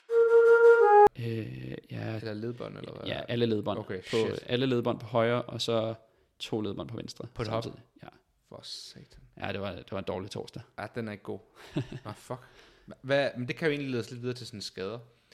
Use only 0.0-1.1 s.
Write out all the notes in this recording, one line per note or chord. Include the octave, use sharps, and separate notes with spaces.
A#4
A#4
A#4
A#4
G#4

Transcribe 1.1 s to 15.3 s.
Øh, ja, Eller ledbånd, eller hvad? ja, alle ledbånd. Okay, på, shit. alle ledbånd på højre, og så to ledbånd på venstre. På et hop? Ja. For satan. ja, det var, det var en dårlig torsdag. Ja, den er ikke god. Nå, fuck. Hvad, men det kan jo egentlig lede os lidt videre til sådan skader.